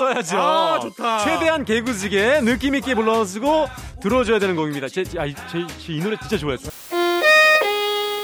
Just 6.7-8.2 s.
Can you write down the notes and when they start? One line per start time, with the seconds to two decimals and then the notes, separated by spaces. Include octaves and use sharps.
6.92 F4
7.24 D#5
7.64 G#4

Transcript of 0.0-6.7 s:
써야죠. 아, 좋다. 최대한 개구지게 느낌있게 불러쓰고 들어줘야 되는 곡입니다. 제, 제, 아, 제, 제 이 노래 진짜 좋아했어요.